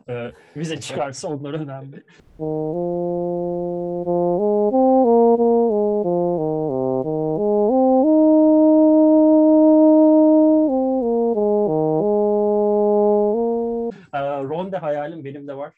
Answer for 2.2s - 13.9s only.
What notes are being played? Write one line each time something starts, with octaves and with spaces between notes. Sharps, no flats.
D#3
F3
F3
G#3
C4
A#3
A#3
G#3
F3
D#3
C3
D#3
G#3
C4
D#4
C4
A#3
G#3
D#3
G#3
A#3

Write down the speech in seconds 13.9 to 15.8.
E, Ronde hayalim benim de var.